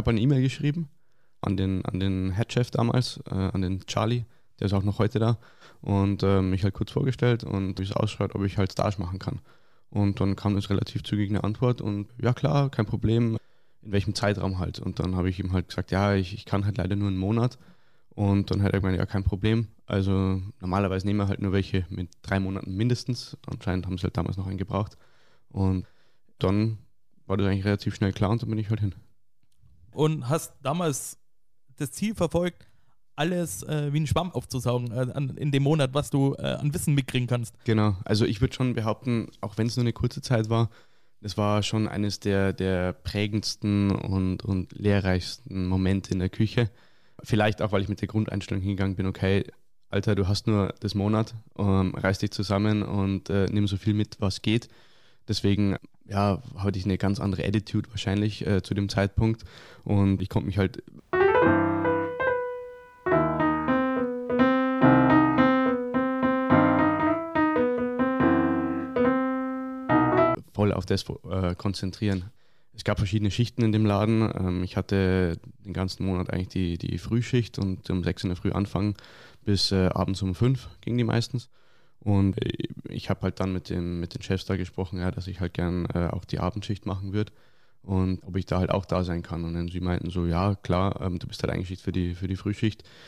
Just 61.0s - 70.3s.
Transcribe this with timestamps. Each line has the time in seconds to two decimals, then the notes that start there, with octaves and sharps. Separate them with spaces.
61.13 F#4
61.20 G4
61.28 A4
61.35 B4
61.42 G2 E3 C5
61.85 B4
62.20 C5
62.27 B4
63.06 F#4
63.11 D#2 D#3 E4
63.40 D#4
63.68 C4
63.96 B3
64.30 B3
64.39 C4
64.81 C2 C3 D#3 C4
65.10 D#4
65.38 C4
65.66 B3
65.94 C4
66.23 C4
66.50 G2 D#3 C4
66.79 D#4
67.00 D#4
67.06 E4
67.35 D#4
67.56 B3
67.78 B3
67.99 C4
68.20 F#2 E3 C4
68.96 B3
69.05 C4
69.89 C2 B2 D#4
70.12 F#4
70.17 E4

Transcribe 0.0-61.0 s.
hab eine E-Mail geschrieben an den, an den Headchef damals, äh, an den Charlie, der ist auch noch heute da und äh, mich halt kurz vorgestellt und wie es ausschaut, ob ich halt Stage machen kann. Und dann kam das relativ zügig eine Antwort und ja klar, kein Problem, in welchem Zeitraum halt. Und dann habe ich ihm halt gesagt, ja, ich, ich kann halt leider nur einen Monat. Und dann hat er gemeint, ja, kein Problem. Also normalerweise nehmen wir halt nur welche mit drei Monaten mindestens. Anscheinend haben sie halt damals noch einen gebraucht. Und dann war das eigentlich relativ schnell klar und dann bin ich halt hin. Und hast damals das Ziel verfolgt, alles äh, wie ein Schwamm aufzusaugen äh, an, in dem Monat, was du äh, an Wissen mitkriegen kannst. Genau, also ich würde schon behaupten, auch wenn es nur eine kurze Zeit war, das war schon eines der, der prägendsten und, und lehrreichsten Momente in der Küche. Vielleicht auch, weil ich mit der Grundeinstellung hingegangen bin, okay, Alter, du hast nur das Monat, ähm, reiß dich zusammen und äh, nimm so viel mit, was geht. Deswegen, ja, hatte ich eine ganz andere Attitude wahrscheinlich äh, zu dem Zeitpunkt und ich konnte mich halt